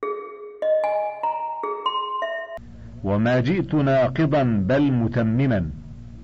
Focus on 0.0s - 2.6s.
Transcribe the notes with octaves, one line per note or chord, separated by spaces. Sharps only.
G#4
D#5
G#5
A#5
G#4
C6
E5